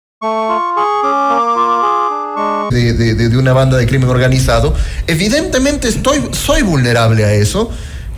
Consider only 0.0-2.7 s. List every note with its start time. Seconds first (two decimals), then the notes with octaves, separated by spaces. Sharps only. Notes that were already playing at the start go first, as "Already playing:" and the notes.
0.22 A3 C#6
0.49 F4
0.76 G#4 C#6
1.03 C#4 D6
1.29 A#3
1.56 F4
1.82 G#4
2.10 D4
2.36 G#3 C#6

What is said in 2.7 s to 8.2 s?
de, de una banda de crimen organizado, evidentemente estoy, soy vulnerable a eso